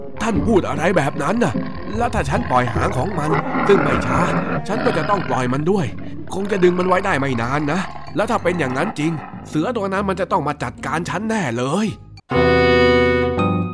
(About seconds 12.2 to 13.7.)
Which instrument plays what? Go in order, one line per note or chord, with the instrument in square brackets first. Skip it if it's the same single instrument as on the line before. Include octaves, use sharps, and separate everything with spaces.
[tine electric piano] E2 C3 [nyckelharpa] B3 F#4
[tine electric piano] G2 F3 D#6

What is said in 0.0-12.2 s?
ท่านพูดอะไรแบบนั้นน่ะแล้วถ้าฉันปล่อยหางของมันซึ่งไม่ช้าฉันก็จะต้องปล่อยมันด้วยคงจะดึงมันไว้ได้ไม่นานนะแล้วถ้าเป็นอย่างนั้นจริงเสือตัวนั้นมันจะต้องมาจัดการฉันแน่เลย